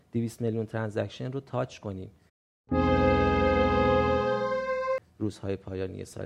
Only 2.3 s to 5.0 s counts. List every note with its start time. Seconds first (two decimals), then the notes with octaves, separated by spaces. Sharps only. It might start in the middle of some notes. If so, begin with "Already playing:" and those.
2.72 B1 E2 G#3 B3 C4 D#4 G#4 C5